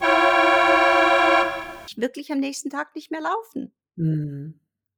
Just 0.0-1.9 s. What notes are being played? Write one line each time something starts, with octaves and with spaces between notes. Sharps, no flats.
E4 F4 C#5 G5 C#6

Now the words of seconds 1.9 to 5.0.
ich wirklich am nächsten Tag nicht mehr laufen. Mhm.